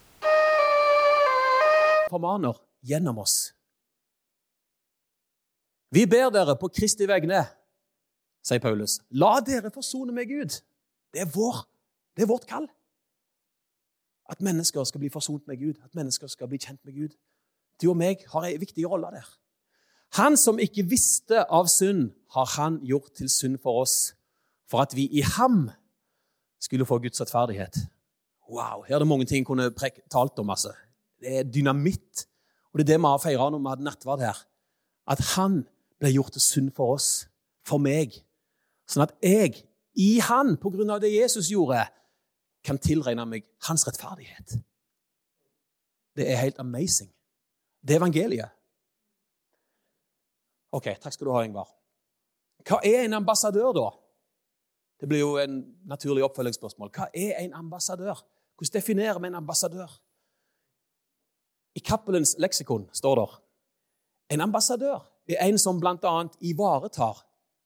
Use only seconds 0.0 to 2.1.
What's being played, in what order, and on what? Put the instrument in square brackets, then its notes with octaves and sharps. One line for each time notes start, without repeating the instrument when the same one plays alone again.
[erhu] D#5
D5
C5
D#5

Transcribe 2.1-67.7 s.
formaner gjennom oss. Vi ber dere på Kristi vegne, sier Paulus, la dere forsone med Gud. Det er, vår, det er vårt kall. At mennesker skal bli forsont med Gud, at mennesker skal bli kjent med Gud. Du og meg har en viktig rolle der. Han som ikke visste av synd, har han gjort til synd for oss, for at vi i ham skulle få Guds rettferdighet. Wow, Her er det mange ting jeg kunne talt om. altså. Det er dynamitt. Og det er det vi har feira når vi hadde nattverd her. At han ble gjort til synd for oss, for meg. Sånn at jeg, i han, på grunn av det Jesus gjorde, kan tilregne meg hans rettferdighet. Det er helt amazing. Det er evangeliet. Ok, takk skal du ha, Ingvar. Hva er en ambassadør, da? Det blir jo en naturlig oppfølgingsspørsmål. Hva er en ambassadør? Hvordan definerer vi en ambassadør? I Cappelens leksikon står det en ambassadør er en som bl.a. ivaretar